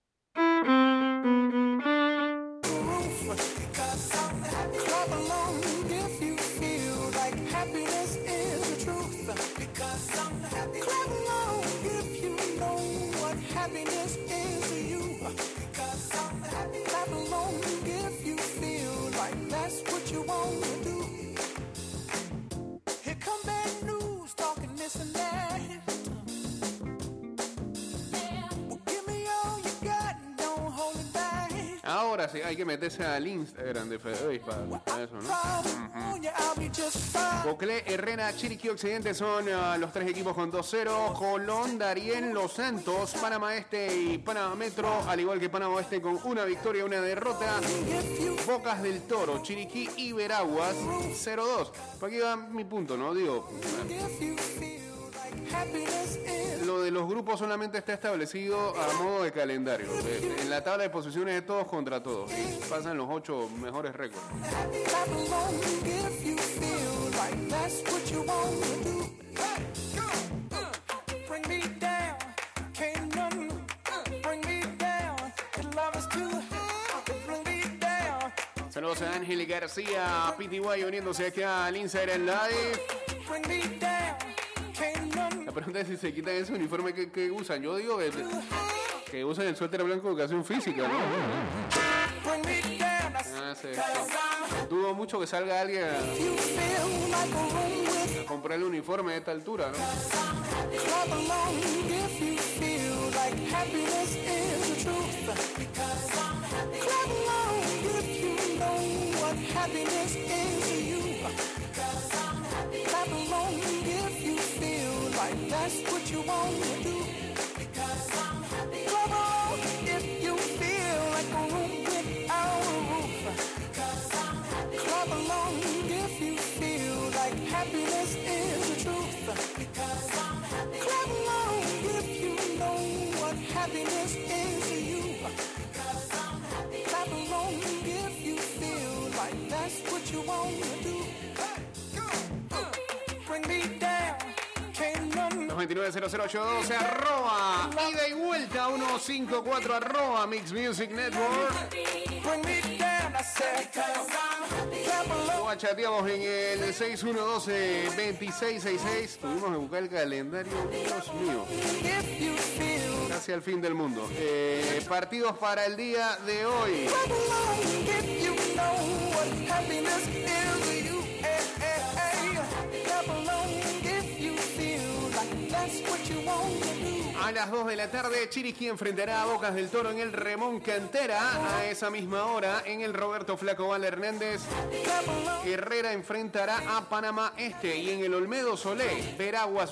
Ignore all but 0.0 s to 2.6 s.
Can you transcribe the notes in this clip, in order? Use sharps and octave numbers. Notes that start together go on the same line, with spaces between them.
E4
C4
B3
B3
D4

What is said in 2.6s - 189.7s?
a roof. Because I'm happy. Clap along Ahora sí, hay que meterse al Instagram de Fede Beis para, para eso, ¿no? Fine. Cocle, Herrera, Chiriquí Occidente son ah, los tres equipos con 2-0. Colón, Darien, Los Santos, Panamá Este y Panamá Metro, al igual que Panamá Oeste con una victoria y una derrota. Bocas del Toro, Chiriquí y Veraguas 0-2. Por aquí va mi punto, ¿no? Digo, los grupos solamente está establecido a modo de calendario. Eh, En la tabla de posiciones de todos contra todos. Y pasan los ocho mejores récords. Saludos a Ángel García, PTY uniéndose aquí al Instagram Live. La pregunta es si se quitan ese uniforme que, que usan. Yo digo que, usan el suéter blanco de educación física, ¿no? Ah. Dudo mucho que salga alguien a, a comprar el uniforme a esta altura, ¿no? right. That's what you want to do. 229-0082, arroba ida y vuelta 154 arroba Mix Music Network. O chateamos en el 6112-2666. Tuvimos que buscar el calendario, Dios mío, casi al fin del mundo. Eh, partidos para el día de hoy. A las 2 de la tarde, Chiriquí enfrentará a Bocas del Toro en el Remón Cantera. A esa misma hora, en el Roberto Flaco Val Hernández. Herrera enfrentará a Panamá Este. Y en el Olmedo Solé, Veraguas